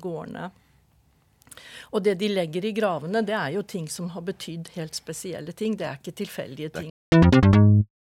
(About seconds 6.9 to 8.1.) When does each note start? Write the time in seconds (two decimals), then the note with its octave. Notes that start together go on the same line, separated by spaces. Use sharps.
7.12 E3
7.22 F2
7.32 C3
7.43 G2
7.53 G#2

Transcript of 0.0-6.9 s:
gårdene. Og det de legger i gravene, det er jo ting som har betydd helt spesielle ting. Det er ikke tilfeldige ting.